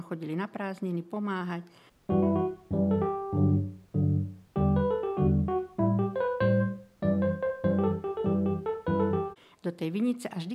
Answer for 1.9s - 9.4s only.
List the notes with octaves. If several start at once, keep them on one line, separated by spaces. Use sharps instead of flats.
F#2 E3 G3 F#4
E4
F#4
F#2 E3 G3
A4
G4
G2 D3 F#3
G2 D3 F#3
E2 D3 G3 G4
B4
A4
G4
E2 D3 G3 F#4
F#4
A2 G3 E4
G4
C5
B4
A2 G3 C5
F#2 E3 G3 D5
C5
C5
F#2 E3 G3 C5
G4
A4
G4
A4
F#2 E3 G3 G4
G4
A4
F#2 E3 G3 B4
A4
G4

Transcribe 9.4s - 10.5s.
do tej vinice. A vždy,